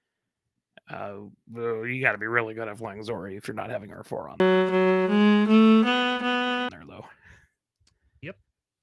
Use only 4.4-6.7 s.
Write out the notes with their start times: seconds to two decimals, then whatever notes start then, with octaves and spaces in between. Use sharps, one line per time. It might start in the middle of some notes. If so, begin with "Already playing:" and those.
Already playing: F#3
4.71 F#3
5.09 G#3
5.48 A3
5.85 B3
6.23 B3